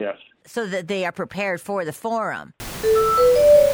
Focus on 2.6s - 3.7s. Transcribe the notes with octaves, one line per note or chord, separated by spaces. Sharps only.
A4
E6
B4
D5
C#5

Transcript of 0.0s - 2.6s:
yes. So that they are prepared for the forum.